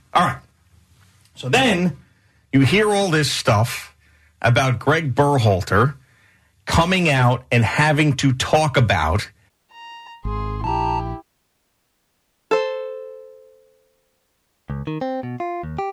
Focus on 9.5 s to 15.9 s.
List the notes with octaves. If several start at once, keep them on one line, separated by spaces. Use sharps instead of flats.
A#5
G#1 G#4 C6
A#1 E4 G4 A5 A#5
A4 C5
C#2
D#3
C4
B2
F4
D#2
G4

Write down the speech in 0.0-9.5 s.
All right. So then you hear all this stuff about Gregg Berhalter coming out and having to talk about